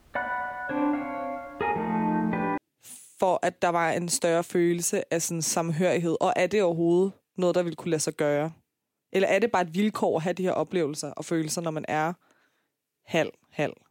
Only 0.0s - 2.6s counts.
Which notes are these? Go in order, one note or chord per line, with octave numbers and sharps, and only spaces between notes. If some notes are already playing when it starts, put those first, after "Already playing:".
D5 F#5 B5 F#6
C4 D4 C5 C#5
C#5 F5
G#4 A#4 G#5
F3 A3 D#4
D4 G4 B4